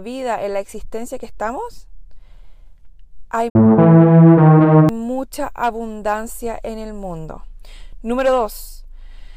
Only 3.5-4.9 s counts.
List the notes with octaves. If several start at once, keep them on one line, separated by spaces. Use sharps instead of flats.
A2
E3
D#3
D#3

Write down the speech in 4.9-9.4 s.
mucha abundancia en el mundo. Número dos,